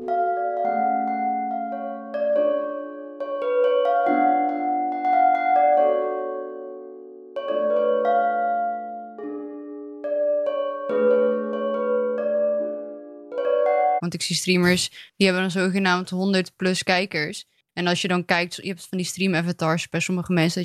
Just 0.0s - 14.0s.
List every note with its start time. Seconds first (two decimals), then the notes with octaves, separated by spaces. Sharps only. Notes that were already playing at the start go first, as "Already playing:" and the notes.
Already playing: B3 F#4 A4
0.08 F5
0.37 D5
0.57 F5
0.64 A3 C#4 G#4 F#5
1.08 F#5
1.51 F5
1.72 C#5
2.14 D5
2.36 D4 F4 G#4 C#5
3.20 C#5
3.42 B4
3.64 C#5
3.85 F5
4.06 B3 D4 F4 F#5
4.49 F#5
4.92 F#5
5.05 F#5
5.13 F5
5.35 F#5
5.56 D5
5.77 B3 D4 F#4 A4 C#5
7.36 C#5
7.48 A3 D4 F4 A4 D5
7.70 B4
7.76 C#5
8.05 F5
9.18 D4 G#4
10.04 D5
10.46 C#5
10.89 A3 D4 G#4 B4
11.11 C#5
11.53 C#5
11.74 B4
12.18 D5
12.59 D4 F4 G#4
13.32 B4
13.38 C#5
13.45 D5
13.66 F#5